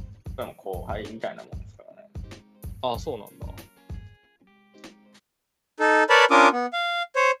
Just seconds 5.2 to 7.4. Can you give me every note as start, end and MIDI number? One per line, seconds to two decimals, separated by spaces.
5.80 6.04 63
5.80 6.04 69
6.09 6.25 70
6.09 6.25 71
6.09 6.25 73
6.09 6.25 74
6.09 6.25 81
6.09 6.25 83
6.30 6.49 61
6.30 6.49 62
6.30 6.49 65
6.30 6.49 70
6.30 6.49 86
6.30 6.49 87
6.53 6.66 59
6.73 7.03 77
7.16 7.31 72
7.16 7.31 73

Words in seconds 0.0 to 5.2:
れも後輩みたいなもんですからね。ああ、そうなんだ。